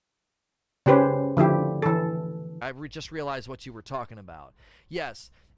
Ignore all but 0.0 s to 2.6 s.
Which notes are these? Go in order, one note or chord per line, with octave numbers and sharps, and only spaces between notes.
C#3 C#4 G4 B4 C5
D3 F3 E4 G4
E3 A4